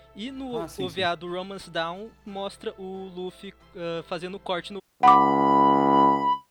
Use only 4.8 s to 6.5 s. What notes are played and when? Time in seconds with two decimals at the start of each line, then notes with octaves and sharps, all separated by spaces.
5.03 C#2 F#5 B5 D6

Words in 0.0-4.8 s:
E no Ah, sim, OVA do Romance Down mostra o Luffy ah, fazendo corte no